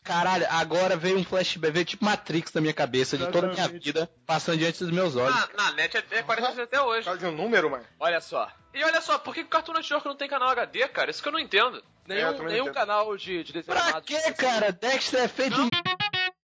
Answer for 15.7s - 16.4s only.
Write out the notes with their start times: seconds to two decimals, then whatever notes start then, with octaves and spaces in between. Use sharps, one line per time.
15.73 F4
15.86 F#4
16.00 G#4
16.14 F#4